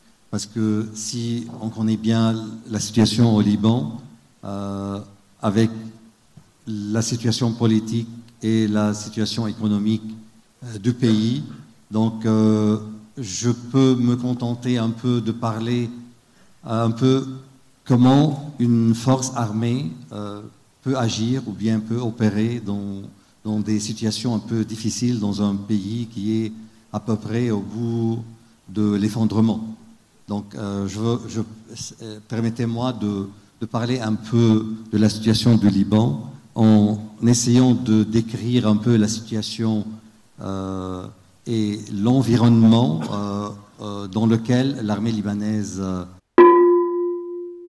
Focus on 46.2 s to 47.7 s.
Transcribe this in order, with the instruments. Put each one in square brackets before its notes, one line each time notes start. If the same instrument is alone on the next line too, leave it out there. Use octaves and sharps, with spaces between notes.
[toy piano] F4